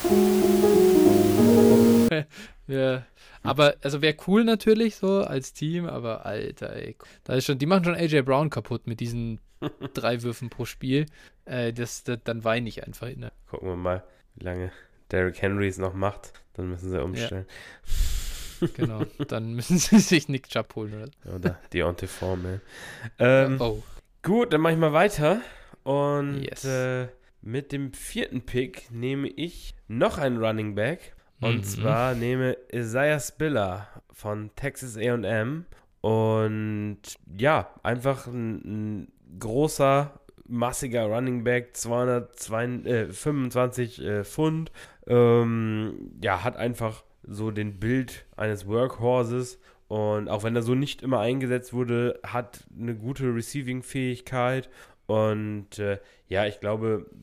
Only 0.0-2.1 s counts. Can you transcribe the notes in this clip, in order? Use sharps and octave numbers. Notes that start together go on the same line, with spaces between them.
F4
G#3 F#4
G#3 F4
G#4
F#3 F#4
D#4
G#2 F4
A#2 G#4
A#4
G#4
A#2 A#4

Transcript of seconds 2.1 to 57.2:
ja. Aber, also wäre cool natürlich so als Team, aber Alter, ey. Da ist schon, die machen schon AJ Brown kaputt mit diesen drei Würfen pro Spiel. Äh, das, das, dann weine ich einfach. Ne? Gucken wir mal, wie lange Derrick Henry es noch macht. Dann müssen sie umstellen. Ja. genau, dann müssen sie sich Nick Chubb holen. Oder, oder Deontay Foreman. Ähm, oh. Gut, dann mache ich mal weiter. Und yes. äh, mit dem vierten Pick nehme ich noch einen Running Back. Und mhm. zwar nehme Isaiah Spiller von Texas AM. Und ja, einfach ein, ein großer, massiger Running Back, 225 äh, äh, Pfund. Ähm, ja, hat einfach so den Bild eines Workhorses. Und auch wenn er so nicht immer eingesetzt wurde, hat eine gute Receiving-Fähigkeit. Und äh, ja, ich glaube,